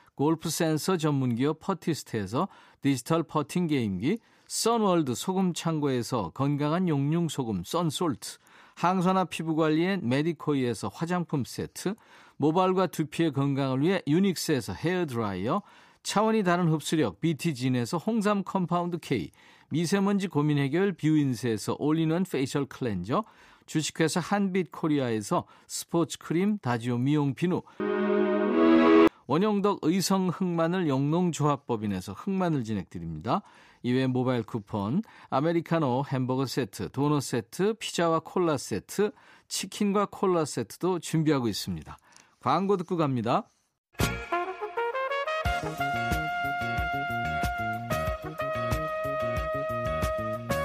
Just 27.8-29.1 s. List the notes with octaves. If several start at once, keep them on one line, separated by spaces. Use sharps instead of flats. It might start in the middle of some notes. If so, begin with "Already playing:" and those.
Already playing: G#3 D#4 F#4
B3 E4 G#4 C#5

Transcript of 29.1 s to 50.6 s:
원형덕 의성 흑마늘 영농조합법인에서 흑마늘 진액 드립니다. 이외에 모바일 쿠폰, 아메리카노 햄버거 세트, 도넛 세트, 피자와 콜라 세트, 치킨과 콜라 세트도 준비하고 있습니다. 광고 듣고 갑니다.